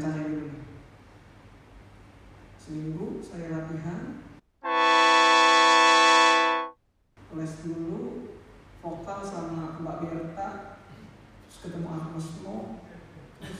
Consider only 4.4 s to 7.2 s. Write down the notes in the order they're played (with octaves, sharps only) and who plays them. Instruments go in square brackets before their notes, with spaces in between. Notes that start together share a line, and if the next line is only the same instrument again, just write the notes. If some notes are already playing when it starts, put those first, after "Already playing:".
[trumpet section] C4 E4 B4 A5 C#6